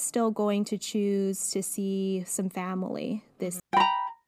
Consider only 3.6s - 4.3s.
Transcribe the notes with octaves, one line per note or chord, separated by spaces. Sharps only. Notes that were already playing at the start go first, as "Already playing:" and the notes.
G5 A#5 B5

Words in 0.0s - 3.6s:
still going to choose to see some family this